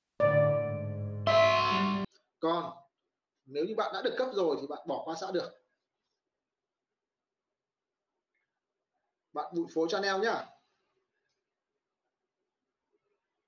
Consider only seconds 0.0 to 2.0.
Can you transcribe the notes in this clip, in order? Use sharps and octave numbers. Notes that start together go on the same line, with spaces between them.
A2 D3 D5
G#2
F#4 E5 C6
G3